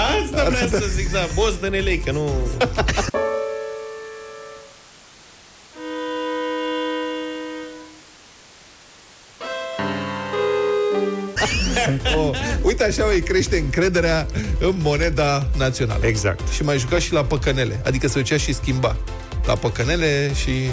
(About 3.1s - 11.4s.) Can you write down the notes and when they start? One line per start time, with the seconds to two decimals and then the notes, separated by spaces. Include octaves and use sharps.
3.14 A4 C#5 D5
5.76 D#4 B4
9.40 C5 E5
9.79 G2 C#3 C5
10.33 G#4 B4
10.92 G3 D4 G4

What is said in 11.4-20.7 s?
O, uite așa îi crește încrederea în moneda națională. Exact. Și mai juca și la păcănele, adică se ducea și schimba la păcănele și,